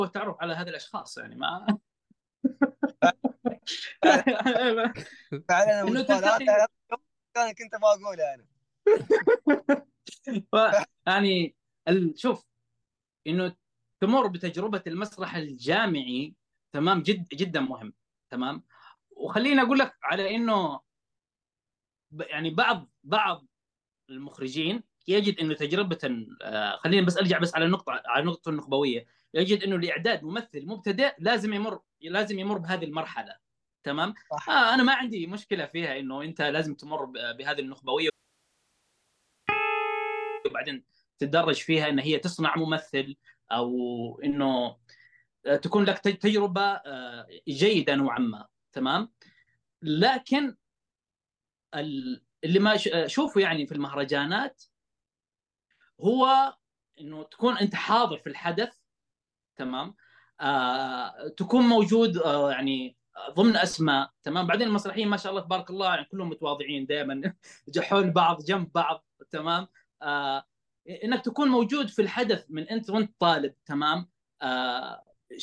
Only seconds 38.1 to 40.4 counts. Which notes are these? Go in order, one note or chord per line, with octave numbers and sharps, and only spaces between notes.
G#4 A4